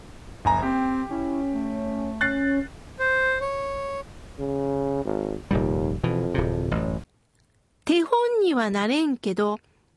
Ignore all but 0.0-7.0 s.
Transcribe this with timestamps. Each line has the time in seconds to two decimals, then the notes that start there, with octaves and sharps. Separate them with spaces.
0.45 F#1 F3 G#5 A#5
0.63 C4 G4
1.10 C#4 E4
1.54 A3
2.21 C#4 F#6 A6 C7
2.99 C5
3.41 C#5
4.38 C#3
5.05 G#1
5.51 F1 D#2 A#2 G3
6.04 F2 B2 E3
6.34 D1 C3
6.71 A1 F#2 C#4